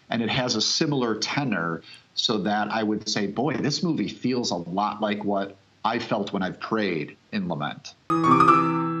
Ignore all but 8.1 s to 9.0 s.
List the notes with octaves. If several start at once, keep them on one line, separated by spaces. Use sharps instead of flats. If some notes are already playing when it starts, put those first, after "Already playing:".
Already playing: E3 D#6
C3 C#6
D6
D#6
E3 D6 E6